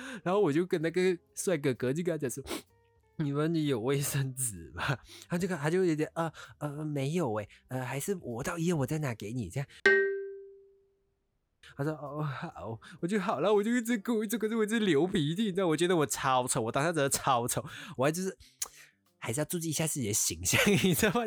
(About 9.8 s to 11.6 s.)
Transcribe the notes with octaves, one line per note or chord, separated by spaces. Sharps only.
G4 G6 A#6 C7